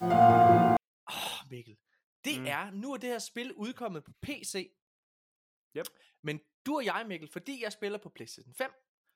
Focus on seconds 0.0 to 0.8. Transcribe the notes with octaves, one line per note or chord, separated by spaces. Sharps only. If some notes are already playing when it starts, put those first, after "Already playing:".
Already playing: A2 F3 F#5
A#2 F5
A#2 F5
F3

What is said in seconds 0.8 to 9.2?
åh oh, Mikkel, det Mm. er, nu er det her spil udkommet på PC, Yep. men du og jeg, Mikkel, fordi jeg spiller på PlayStation 5, Yep.